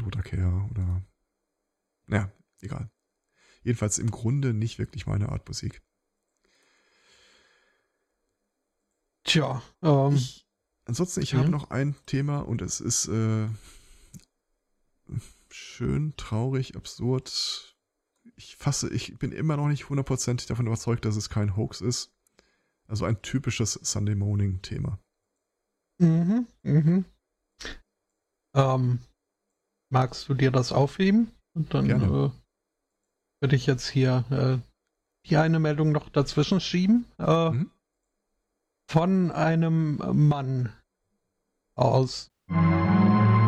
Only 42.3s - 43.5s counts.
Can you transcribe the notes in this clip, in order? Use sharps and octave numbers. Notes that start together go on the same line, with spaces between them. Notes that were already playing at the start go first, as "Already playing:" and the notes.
F#2 E3 C6
G#2 F#3
A2 F#3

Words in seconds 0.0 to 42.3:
Dodaker oder. Naja, egal. Jedenfalls im Grunde nicht wirklich meine Art Musik. Tja, ähm. Ich, ansonsten, ich mhm. habe noch ein Thema und es ist äh, schön, traurig, absurd. Ich fasse, ich bin immer noch nicht hundertprozentig davon überzeugt, dass es kein Hoax ist. Also ein typisches Sunday Morning Thema. Mhm, mhm. Ähm, magst du dir das aufheben? Und dann äh, würde ich jetzt hier äh, die eine Meldung noch dazwischen schieben. Äh, mhm. Von einem Mann aus